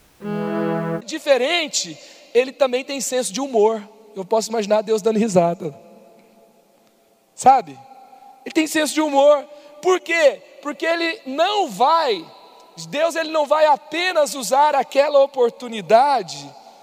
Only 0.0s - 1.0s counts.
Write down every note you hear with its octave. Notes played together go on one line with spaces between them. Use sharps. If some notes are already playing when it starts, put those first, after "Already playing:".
E3 G#3